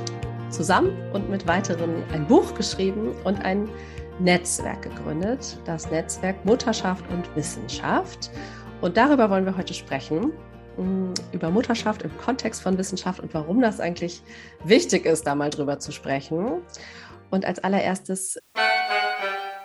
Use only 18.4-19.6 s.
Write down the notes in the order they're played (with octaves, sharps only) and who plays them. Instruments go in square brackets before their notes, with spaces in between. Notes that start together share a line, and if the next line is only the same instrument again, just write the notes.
[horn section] A3 [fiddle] F#5
[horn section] G#3 [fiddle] F#5
[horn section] G3 [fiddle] G5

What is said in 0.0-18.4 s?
zusammen und mit weiteren ein Buch geschrieben und ein Netzwerk gegründet, das Netzwerk Mutterschaft und Wissenschaft. Und darüber wollen wir heute sprechen, mm, über Mutterschaft im Kontext von Wissenschaft und warum das eigentlich wichtig ist, da mal drüber zu sprechen. Und als allererstes